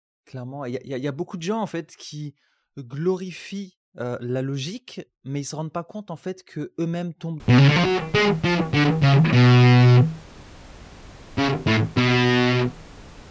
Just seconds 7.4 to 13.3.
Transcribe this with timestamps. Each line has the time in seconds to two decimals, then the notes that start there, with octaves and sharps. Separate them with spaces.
7.49 B2
7.58 C#3
7.68 D3
7.76 F3
7.85 F#3
8.14 G#3
8.44 F3
8.74 D3
9.03 C#3
9.33 B2
11.38 C#3
11.67 A2
11.97 B2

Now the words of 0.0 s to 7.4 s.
Clairement. Y a, il y a beaucoup de gens, en fait, qui glorifient euh, la logique, mais ils se rendent pas compte, en fait, que eux-mêmes tombent